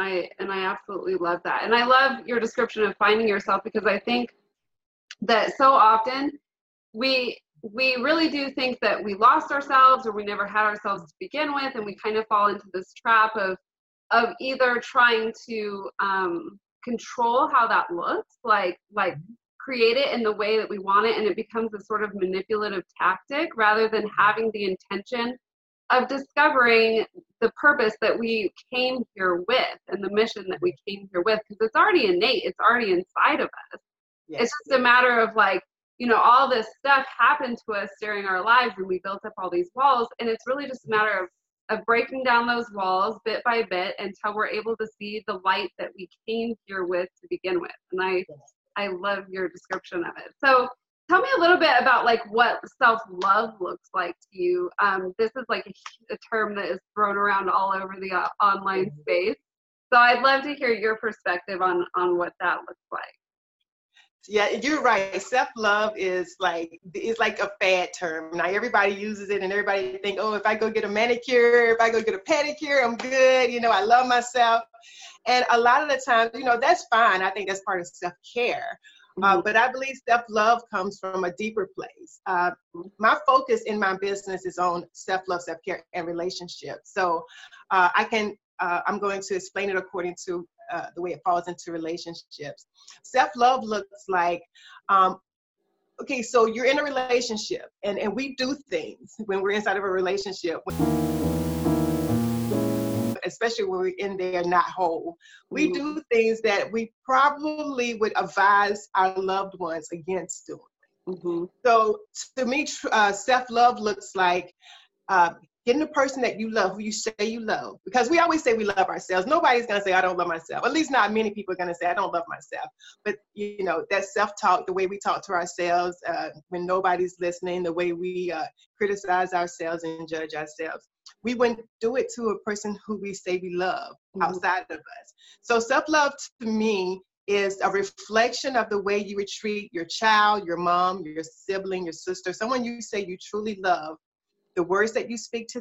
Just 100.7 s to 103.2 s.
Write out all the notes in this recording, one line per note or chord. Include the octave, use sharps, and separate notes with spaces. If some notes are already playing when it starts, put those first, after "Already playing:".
Already playing: E2
D#3 A#3 E4
E2
D#3 A#3 E4
A#2
G#3 C#4 E4
A#2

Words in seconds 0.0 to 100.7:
I and I absolutely love that. And I love your description of finding yourself because I think that so often we we really do think that we lost ourselves or we never had ourselves to begin with and we kind of fall into this trap of of either trying to um, control how that looks like like create it in the way that we want it and it becomes a sort of manipulative tactic rather than having the intention of discovering the purpose that we came here with and the mission that we came here with because it's already innate it's already inside of us. Yes. it's just a matter of like you know, all this stuff happened to us during our lives and we built up all these walls. And it's really just a matter of of breaking down those walls bit by bit until we're able to see the light that we came here with to begin with. And I I love your description of it. So tell me a little bit about like what self-love looks like to you. Um, this is like a, a, term that is thrown around all over the uh, online mm-hmm. space. So I'd love to hear your perspective on on what that looks like. Yeah, you're right. Self love is like it's like a fad term. Now everybody uses it, and everybody think, oh, if I go get a manicure, if I go get a pedicure, I'm good. You know, I love myself. And a lot of the times, you know, that's fine. I think that's part of self care. Uh, mm-hmm. Uh, but I believe self love comes from a deeper place. Uh, my focus in my business is on self love, self care, and relationships. So uh, I can uh, I'm going to explain it according to uh, the way it falls into relationships. Self love looks like, um, okay, so you're in a relationship and, and we do things when we're inside of a relationship,